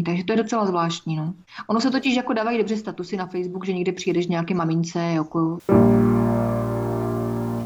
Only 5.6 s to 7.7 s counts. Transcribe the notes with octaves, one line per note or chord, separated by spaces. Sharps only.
A#1 A#2 G3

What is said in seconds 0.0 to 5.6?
Takže to je docela zvláštní. No. Ono se totiž jako dávají dobře statusy na Facebook, že někde přijedeš nějaké mamince, jako